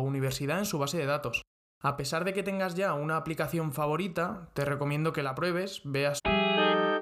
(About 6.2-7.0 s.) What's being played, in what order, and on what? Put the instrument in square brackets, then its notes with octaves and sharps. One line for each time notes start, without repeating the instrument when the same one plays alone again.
[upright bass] F3 G3 [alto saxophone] G4 [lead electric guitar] G#4 [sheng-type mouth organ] E5
[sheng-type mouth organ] D#4 A4 G6